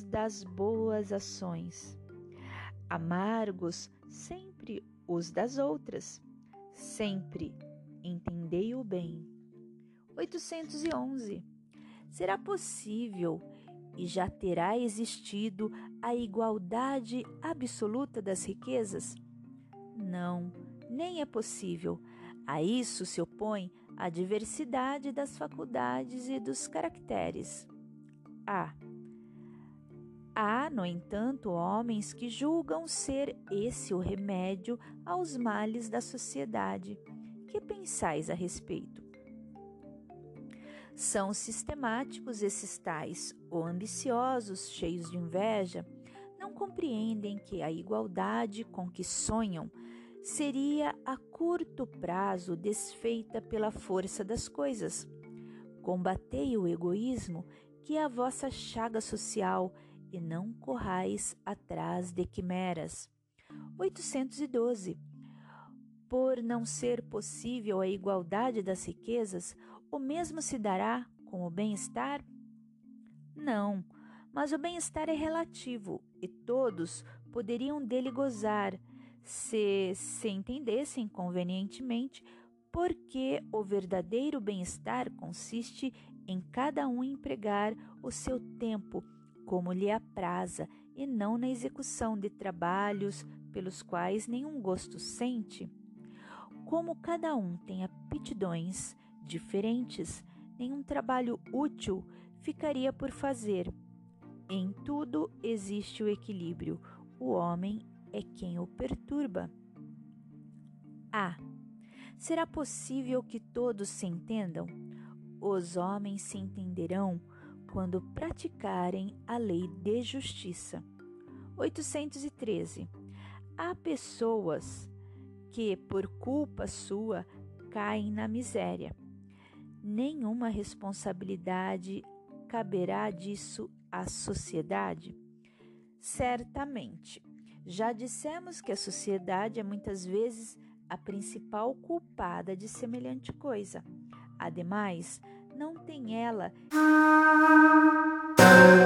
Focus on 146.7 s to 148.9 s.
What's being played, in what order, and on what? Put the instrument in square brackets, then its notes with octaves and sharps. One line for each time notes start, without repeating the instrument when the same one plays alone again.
[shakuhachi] D#4
[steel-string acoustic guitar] F#3 [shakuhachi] C5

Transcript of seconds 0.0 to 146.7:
das boas ações. Amargos sempre os das outras. Sempre entendei o bem. 811. Será possível e já terá existido a igualdade absoluta das riquezas? Não, nem é possível. A isso se opõe a diversidade das faculdades e dos caracteres. A. Há, no entanto, homens que julgam ser esse o remédio aos males da sociedade. Que pensais a respeito? São sistemáticos esses tais, ou ambiciosos, cheios de inveja, não compreendem que a igualdade com que sonham seria a curto prazo desfeita pela força das coisas. Combatei o egoísmo que é a vossa chaga social, e não corrais atrás de quimeras. 812. Por não ser possível a igualdade das riquezas, o mesmo se dará com o bem-estar? Não, mas o bem-estar é relativo e todos poderiam dele gozar se se entendessem convenientemente, porque o verdadeiro bem-estar consiste em cada um empregar o seu tempo como lhe apraza e não na execução de trabalhos pelos quais nenhum gosto sente. Como cada um tem aptidões diferentes, nenhum trabalho útil ficaria por fazer. Em tudo existe o equilíbrio, o homem é quem o perturba. A. Será possível que todos se entendam? Os homens se entenderão quando praticarem a lei de justiça. 813. Há pessoas que, por culpa sua, caem na miséria. Nenhuma responsabilidade caberá disso à sociedade? Certamente. Já dissemos que a sociedade é muitas vezes a principal culpada de semelhante coisa. Ademais, não tem ela